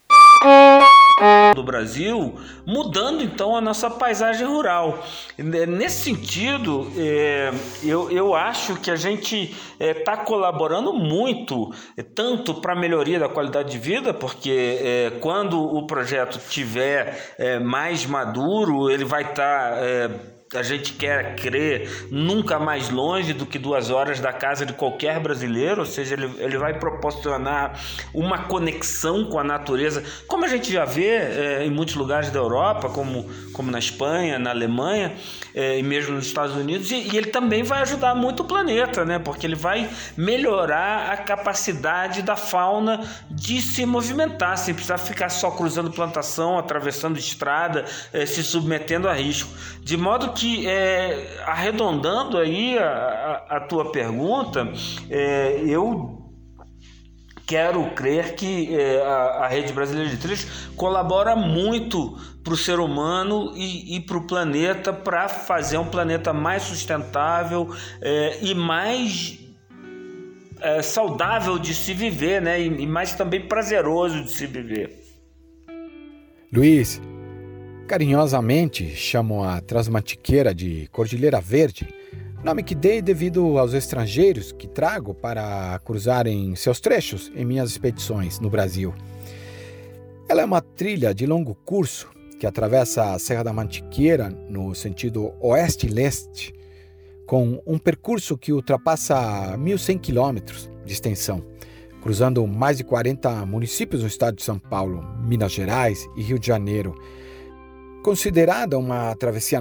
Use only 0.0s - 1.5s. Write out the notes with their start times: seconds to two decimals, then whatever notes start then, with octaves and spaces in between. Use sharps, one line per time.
0.11 D6
0.44 C#4
0.83 C#6
1.20 G#3